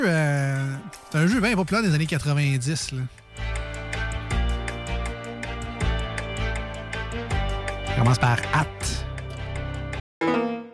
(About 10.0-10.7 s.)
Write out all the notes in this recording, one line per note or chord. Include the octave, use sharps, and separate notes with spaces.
E3
B3
A#3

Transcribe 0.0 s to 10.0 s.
euh, c'est un jeu bien populaire des années 90. Là. Ça commence par At.